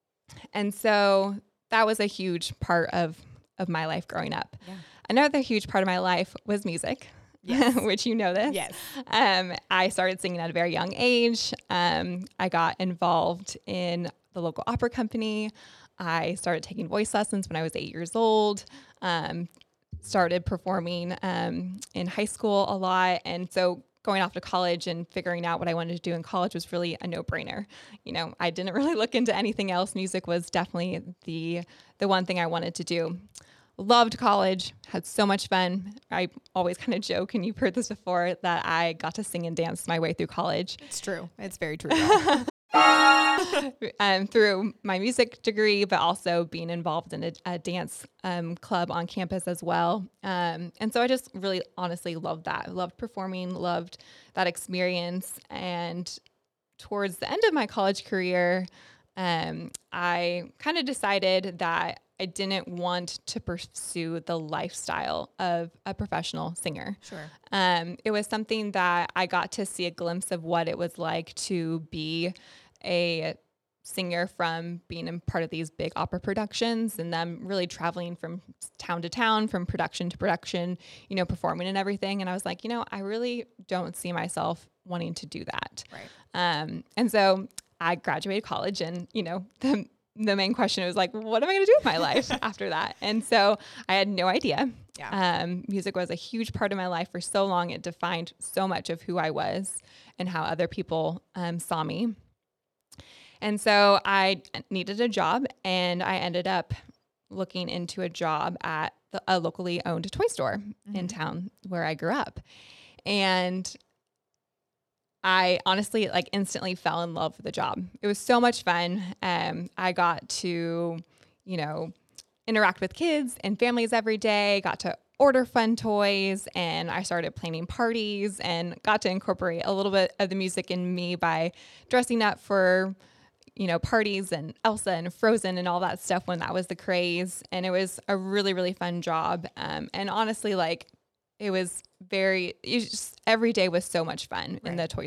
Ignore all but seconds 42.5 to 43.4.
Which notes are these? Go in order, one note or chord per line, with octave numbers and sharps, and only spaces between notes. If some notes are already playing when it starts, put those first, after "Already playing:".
D#4 C#5 F#5 G#5 A5 E6 F6 A#6